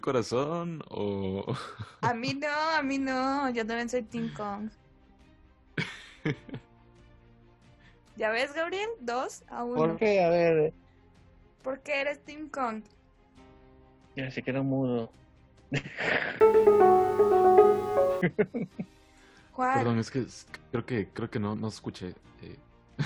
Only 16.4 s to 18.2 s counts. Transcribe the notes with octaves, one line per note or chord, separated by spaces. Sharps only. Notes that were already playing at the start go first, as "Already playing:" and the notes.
A4
A4
G#4
F#4
G#4
F#4
F#4
G#4
C#5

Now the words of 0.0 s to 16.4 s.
el corazón o...? A mí no, a mí no. Yo también soy Team Kong. ¿Ya ves, Gabriel? Dos a uno. ¿Por qué? A ver, ¿Por qué eres Team Kong? ya se quedó mudo.